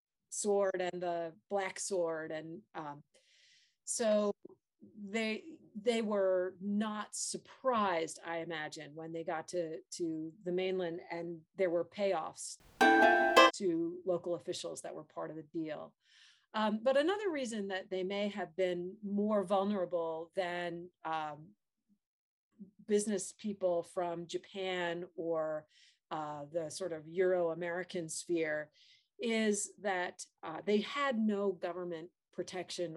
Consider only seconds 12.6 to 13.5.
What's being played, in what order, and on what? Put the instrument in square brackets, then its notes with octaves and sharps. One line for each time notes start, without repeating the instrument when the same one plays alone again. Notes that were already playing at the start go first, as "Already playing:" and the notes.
[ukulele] D4 E4 A4 [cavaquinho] G5
[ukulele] F4 E5 G#5
[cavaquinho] E4 C5 D5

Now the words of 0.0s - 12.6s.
sword and the black sword. And um, so they they were not surprised i imagine when they got to to the mainland and there were payoffs